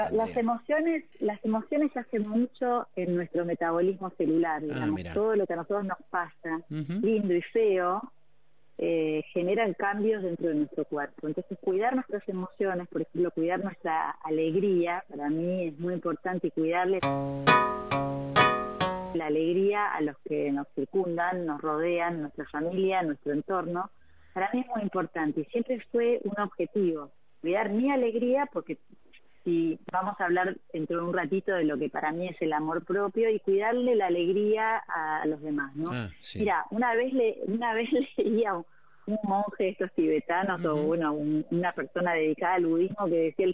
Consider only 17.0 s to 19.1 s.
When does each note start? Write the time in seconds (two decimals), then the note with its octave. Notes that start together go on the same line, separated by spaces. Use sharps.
17.03 C#3
17.47 G#3 B3 F#4 B4
17.91 C#3
18.36 G#3 B3 F#4 B4
18.80 F#3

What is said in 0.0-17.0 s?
Bueno, las emociones, las emociones hacen mucho en nuestro metabolismo celular. Ah, todo lo que a nosotros nos pasa, lindo y feo, eh, generan cambios dentro de nuestro cuerpo. Entonces, cuidar nuestras emociones, por ejemplo, cuidar nuestra alegría, para mí es muy importante cuidarle